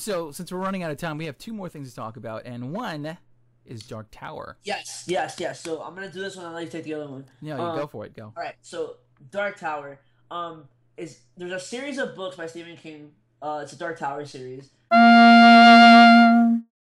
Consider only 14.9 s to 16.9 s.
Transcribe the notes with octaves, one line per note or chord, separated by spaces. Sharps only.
A#3 F5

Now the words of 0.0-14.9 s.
So since we're running out of time, we have two more things to talk about, and one is Dark Tower. Yes, yes, yes. So I'm gonna do this one. I'll let you take the other one. Yeah, you Um, go for it. Go. All right, so Dark Tower um, is there's a series of books by Stephen King. Uh, it's a Dark Tower series,